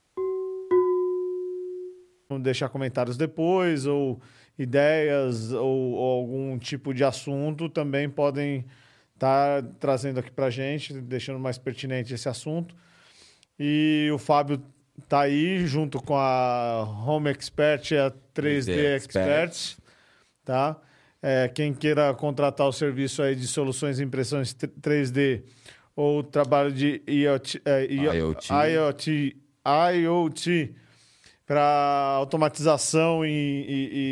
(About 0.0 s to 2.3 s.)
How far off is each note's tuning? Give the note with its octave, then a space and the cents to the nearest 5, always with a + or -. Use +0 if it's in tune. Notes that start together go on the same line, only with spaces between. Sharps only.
F#4 +30
F#4 -30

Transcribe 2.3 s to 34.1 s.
deixar comentários depois, ou ideias, ou, ou algum tipo de assunto, também podem estar trazendo aqui para gente, deixando mais pertinente esse assunto. E o Fábio tá aí junto com a Home Expert e a 3D, 3D Expert, tá? É, quem queira contratar o serviço aí de soluções de impressões 3D ou trabalho de IoT, é, IoT. IoT, IoT para automatização e, e-